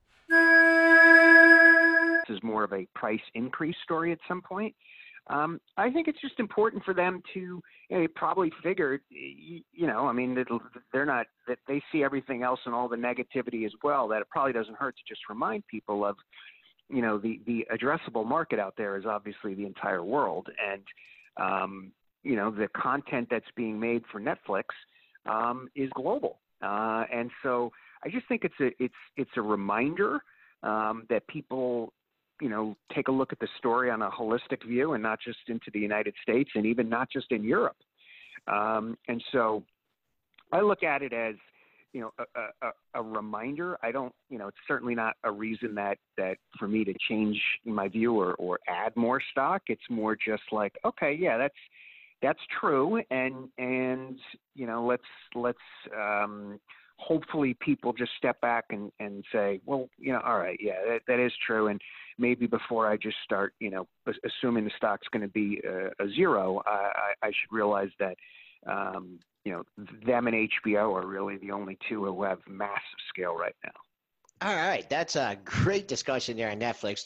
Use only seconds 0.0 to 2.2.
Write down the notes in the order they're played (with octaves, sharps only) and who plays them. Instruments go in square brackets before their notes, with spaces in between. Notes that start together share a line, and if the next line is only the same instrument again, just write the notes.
[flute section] E4 G#6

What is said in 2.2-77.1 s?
is more of a price increase story at some point. Um, I think it's just important for them to you know, probably figured, you know, I mean, they're not that they see everything else and all the negativity as well. That it probably doesn't hurt to just remind people of, you know, the the addressable market out there is obviously the entire world, and um, you know, the content that's being made for Netflix um, is global, uh, and so I just think it's a it's it's a reminder um, that people you know take a look at the story on a holistic view and not just into the United States and even not just in Europe. Um, and so I look at it as you know a, a, a reminder. I don't you know it's certainly not a reason that that for me to change my view or or add more stock. It's more just like okay yeah that's that's true and and you know let's let's um hopefully people just step back and, and say, well, you know, all right, yeah, that, that is true. And maybe before I just start, you know, assuming the stock's going to be a, a zero, I, I should realize that, um, you know, them and HBO are really the only two who have massive scale right now. All right, that's a great discussion there on Netflix.